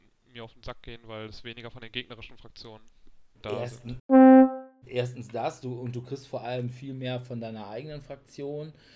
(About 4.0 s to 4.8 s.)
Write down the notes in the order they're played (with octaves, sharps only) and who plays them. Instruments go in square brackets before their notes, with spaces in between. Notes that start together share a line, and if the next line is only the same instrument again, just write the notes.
[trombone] C4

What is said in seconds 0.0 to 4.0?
mir auf den Sack gehen, weil es weniger von den gegnerischen Fraktionen da sind.